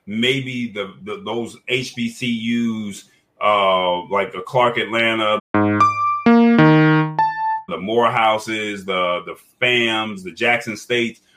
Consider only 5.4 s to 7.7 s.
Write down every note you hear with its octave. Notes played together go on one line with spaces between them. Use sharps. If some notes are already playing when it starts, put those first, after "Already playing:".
G#2
D6
A#3
D#3
A5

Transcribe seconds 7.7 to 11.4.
the Morehouses, the the FAMs, the Jackson States,